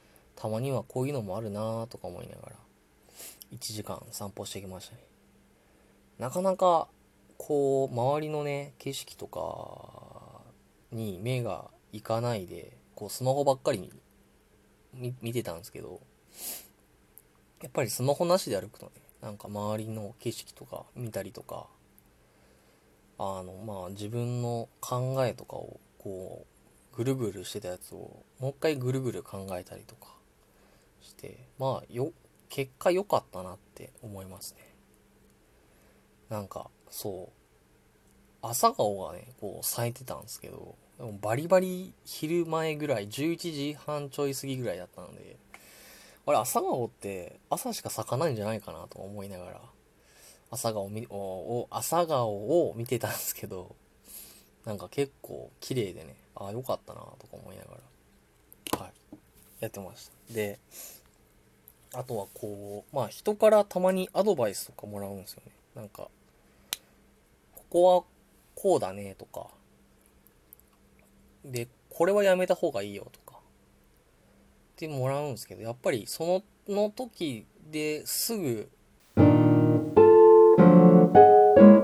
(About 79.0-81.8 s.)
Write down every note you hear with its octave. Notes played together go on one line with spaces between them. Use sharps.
A#2 D#3 D4
F4 A4 A5
D3 F3 F#3 A3
G#4 D#5 F#5
G#3 A#3 E4 C#5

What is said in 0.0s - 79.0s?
たまにはこういうのもあるなとか思いながら、1時間散歩してきましたね。なかなか、こう、周りのね、景色とかに目がいかないで、こう、スマホばっかり見見てたんですけど、やっぱりスマホなしで歩くとね、なんか周りの景色とか見たりとか、あの、まあ、自分の考えとかを、こう、ぐるぐるしてたやつを、もう一回ぐるぐる考えたりとかして、まあ、よ、結果良かったなって思いますね。なんか、そう。朝顔がね、こう咲いてたんですけど、でもバリバリ昼前ぐらい、11時半ちょい過ぎぐらいだったので、あれ朝顔って朝しか咲かないんじゃないかなと思いながら、朝顔み、おお朝顔を見てたんですけど、なんか結構綺麗でね、ああ、よかったなとか思いながら、はい、やってました。で、あとはこう、まあ人からたまにアドバイスとかもらうんですよね。なんか、ここはこうだねとか、で、これはやめた方がいいよとか、ってもらうんですけど、やっぱりそのの時ですぐ